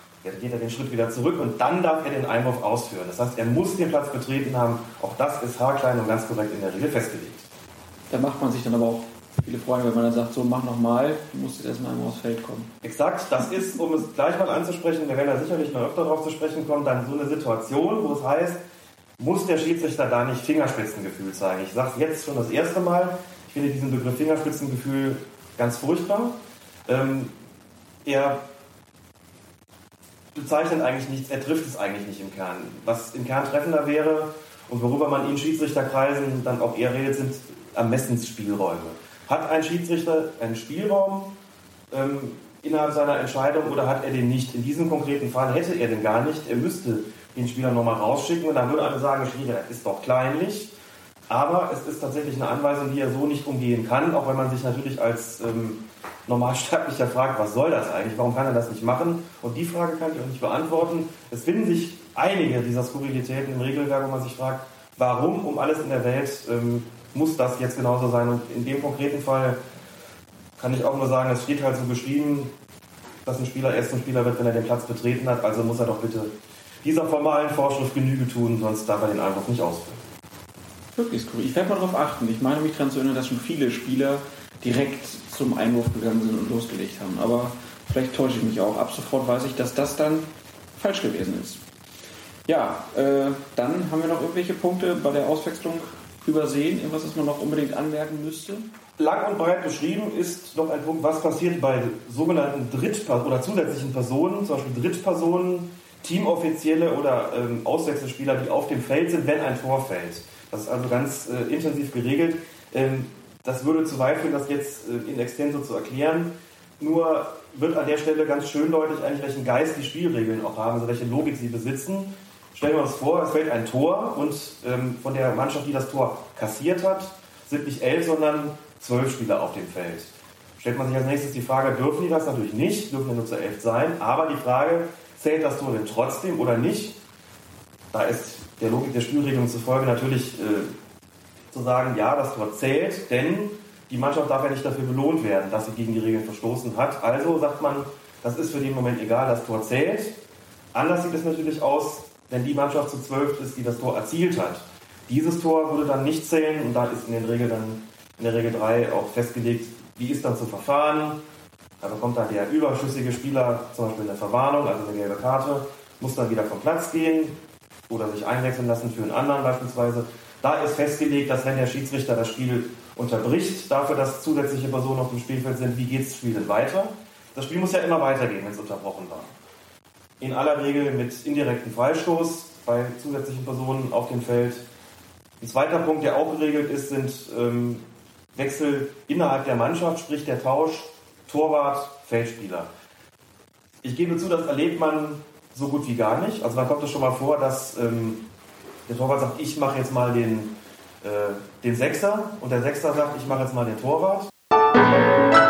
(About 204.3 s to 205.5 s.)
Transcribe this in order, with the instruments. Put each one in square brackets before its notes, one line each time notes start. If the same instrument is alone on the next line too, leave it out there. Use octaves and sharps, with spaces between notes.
[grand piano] A4 F#5 D6 [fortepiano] A5
[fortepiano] A#1 B3
[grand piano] C#5
C#4
[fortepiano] E5 E6 F#6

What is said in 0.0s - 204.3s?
dann geht er den Schritt wieder zurück und dann darf er den Einwurf ausführen. Das heißt, er muss den Platz betreten haben. Auch das ist haarklein und ganz korrekt in der Regel festgelegt. Da macht man sich dann aber auch viele Freunde, wenn man dann sagt, so mach nochmal, du musst jetzt erstmal einmal aufs Feld kommen. Exakt, das ist, um es gleich mal anzusprechen, wir werden da sicherlich noch öfter darauf zu sprechen kommen, dann so eine Situation, wo es heißt, muss der Schiedsrichter da nicht Fingerspitzengefühl zeigen. Ich sage es jetzt schon das erste Mal, ich finde diesen Begriff Fingerspitzengefühl ganz furchtbar. Ähm, er bezeichnet eigentlich nichts, er trifft es eigentlich nicht im Kern. Was im Kern treffender wäre und worüber man in Schiedsrichterkreisen dann auch eher redet, sind Ermessensspielräume. Hat ein Schiedsrichter einen Spielraum ähm, innerhalb seiner Entscheidung oder hat er den nicht? In diesem konkreten Fall hätte er den gar nicht. Er müsste den Spieler nochmal rausschicken und dann würde alle sagen, Schiri, das ist doch kleinlich. Aber es ist tatsächlich eine Anweisung, die er so nicht umgehen kann, auch wenn man sich natürlich als ähm, Normalsterblicher fragt, was soll das eigentlich, warum kann er das nicht machen? Und die Frage kann ich auch nicht beantworten. Es finden sich einige dieser Skurrilitäten im Regelwerk, wo man sich fragt, warum um alles in der Welt ähm, muss das jetzt genauso sein? Und in dem konkreten Fall kann ich auch nur sagen, es steht halt so geschrieben, dass ein Spieler erst ein Spieler wird, wenn er den Platz betreten hat, also muss er doch bitte dieser formalen Vorschrift Genüge tun, sonst darf er den Einwurf nicht ausführen. Wirklich skurril. Ich werde mal darauf achten. Ich meine mich daran zu erinnern, dass schon viele Spieler direkt zum Einwurf gegangen sind und losgelegt haben. Aber vielleicht täusche ich mich auch. Ab sofort weiß ich, dass das dann falsch gewesen ist. Ja, äh, dann haben wir noch irgendwelche Punkte bei der Auswechslung übersehen, irgendwas, was man noch unbedingt anmerken müsste? Lang und breit beschrieben ist noch ein Punkt, was passiert bei sogenannten Drittpersonen oder zusätzlichen Personen, zum Beispiel Drittpersonen, Teamoffizielle oder ähm, Auswechselspieler, die auf dem Feld sind, wenn ein Tor fällt. Das ist also ganz äh, intensiv geregelt. Ähm, das würde zu weit führen, das jetzt äh, in extenso zu erklären. Nur wird an der Stelle ganz schön deutlich eigentlich, welchen Geist die Spielregeln auch haben, also welche Logik sie besitzen. Stellen wir uns vor, es fällt ein Tor und ähm, von der Mannschaft, die das Tor kassiert hat, sind nicht elf, sondern zwölf Spieler auf dem Feld. Stellt man sich als nächstes die Frage, dürfen die das? Natürlich nicht, dürfen nur zu elf sein. Aber die Frage, zählt das Tor denn trotzdem oder nicht? Da ist der Logik der Spielregelung zufolge natürlich äh, zu sagen, ja, das Tor zählt, denn die Mannschaft darf ja nicht dafür belohnt werden, dass sie gegen die Regeln verstoßen hat. Also sagt man, das ist für den Moment egal, das Tor zählt. Anders sieht es natürlich aus, wenn die Mannschaft zu zwölf ist, die das Tor erzielt hat. Dieses Tor würde dann nicht zählen und da ist in, den Regeln dann, in der Regel 3 auch festgelegt, wie ist dann zu verfahren. Da bekommt dann der überschüssige Spieler zum Beispiel eine Verwarnung, also eine gelbe Karte, muss dann wieder vom Platz gehen oder sich einwechseln lassen für einen anderen beispielsweise. Da ist festgelegt, dass wenn der Schiedsrichter das Spiel unterbricht, dafür, dass zusätzliche Personen auf dem Spielfeld sind, wie geht das Spiel denn weiter? das Spiel muss ja immer weitergehen, wenn es unterbrochen war. In aller Regel mit indirektem Freistoß bei zusätzlichen Personen auf dem Feld. Ein zweiter Punkt, der auch geregelt ist, sind ähm, Wechsel innerhalb der Mannschaft, sprich der Tausch Torwart, Feldspieler. Ich gebe zu, das erlebt man so gut wie gar nicht. Also man kommt es schon mal vor, dass ähm, der Torwart sagt, ich mache jetzt mal den, äh, den Sechser und der Sechser sagt, ich mache jetzt mal den Torwart.